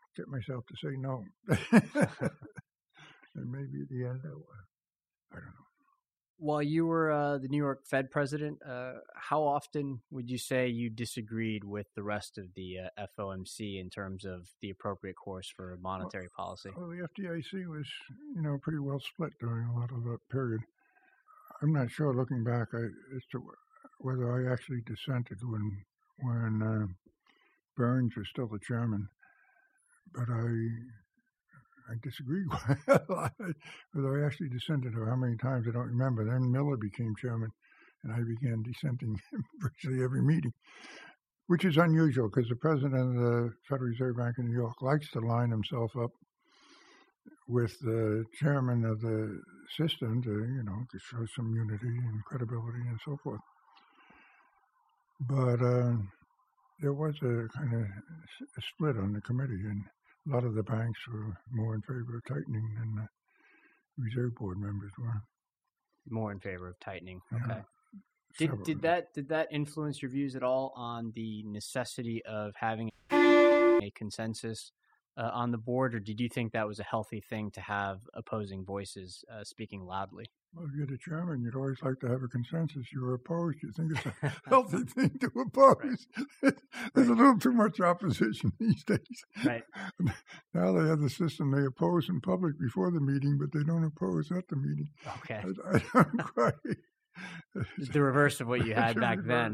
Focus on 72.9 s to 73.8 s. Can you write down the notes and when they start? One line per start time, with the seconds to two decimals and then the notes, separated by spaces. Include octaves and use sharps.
73.11 D4 F4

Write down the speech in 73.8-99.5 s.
a consensus uh, on the board, or did you think that was a healthy thing to have opposing voices uh, speaking loudly? Well, if you're the chairman, you'd always like to have a consensus. You're opposed. You think it's a healthy thing to oppose. There's a little too much opposition these days. Right. Now they have the system they oppose in public before the meeting, but they don't oppose at the meeting. Okay. I, I don't quite. the reverse of what you had back then.